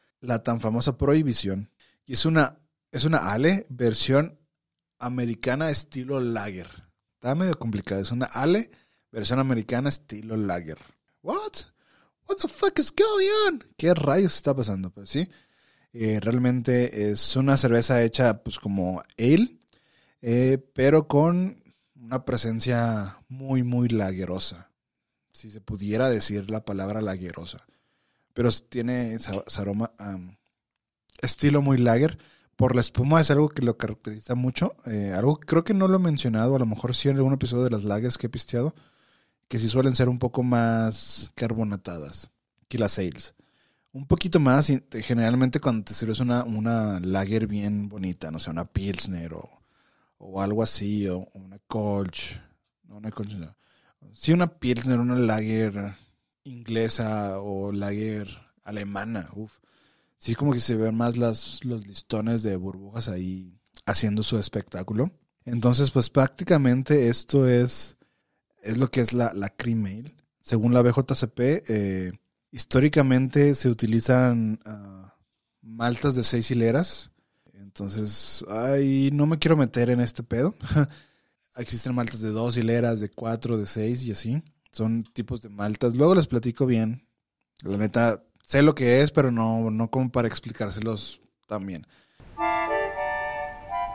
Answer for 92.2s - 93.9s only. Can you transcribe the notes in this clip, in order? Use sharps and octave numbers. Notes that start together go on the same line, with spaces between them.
E4 F5 A5 D6
G4 A4 D5
D5 F#5 A5 A#5
F5 G5 B5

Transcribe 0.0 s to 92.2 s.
la tan famosa prohibición. Y es una, es una Ale versión americana estilo lager. Está medio complicado. Es una Ale versión americana estilo lager. What? What the fuck is going on? ¿Qué rayos está pasando? Pues sí, eh, realmente es una cerveza hecha pues como ale, eh, pero con una presencia muy, muy lagerosa. Si se pudiera decir la palabra lagerosa. Pero tiene esa, aroma, estilo muy lager. Por la espuma es algo que lo caracteriza mucho. Eh, algo que creo que no lo he mencionado, a lo mejor sí en algún episodio de las lagers que he pisteado que sí suelen ser un poco más carbonatadas que las ales. Un poquito más, generalmente cuando te sirves una, una lager bien bonita, no sé, una Pilsner o, o algo así, o una Kolsch, no una Kolsch, no. Sí, una Pilsner, una lager inglesa o lager alemana, uff. Sí, como que se ven más las, los listones de burbujas ahí haciendo su espectáculo. Entonces, pues prácticamente esto es es lo que es la, la cream. Según la BJCP, eh, históricamente se utilizan uh, maltas de seis hileras. Entonces, ay, no me quiero meter en este pedo. Existen maltas de dos hileras, de cuatro, de seis y así. Son tipos de maltas. Luego les platico bien. La neta, sé lo que es, pero no, no como para explicárselos también.